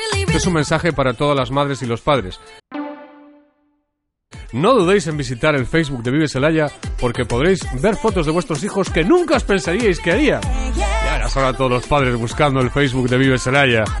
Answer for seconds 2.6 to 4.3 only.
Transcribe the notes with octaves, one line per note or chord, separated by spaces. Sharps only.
C4 D4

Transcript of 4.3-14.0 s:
No dudéis en visitar el Facebook de Vive Celaya porque podréis ver fotos de vuestros hijos que nunca os pensaríais que harían. Y ahora son a todos los padres buscando el Facebook de Vive Celaya.